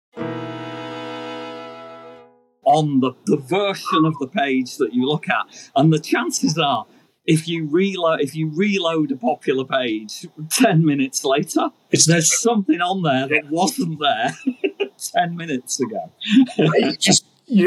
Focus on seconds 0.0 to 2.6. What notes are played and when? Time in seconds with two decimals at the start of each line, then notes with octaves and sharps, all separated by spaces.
0.17 B2 E3 A#3 B3 D#4 G#4 E5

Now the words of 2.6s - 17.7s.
on the, the version of the page that you look at. And the chances are, if you reload if you reload a popular page 10 minutes later, it's there's something on there that wasn't there 10 minutes ago. I just you